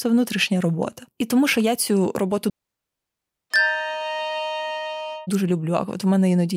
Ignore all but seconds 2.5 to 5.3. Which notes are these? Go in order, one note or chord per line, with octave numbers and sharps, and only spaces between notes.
D#5 A#5 G6 A6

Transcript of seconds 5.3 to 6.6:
дуже люблю. А от у мене іноді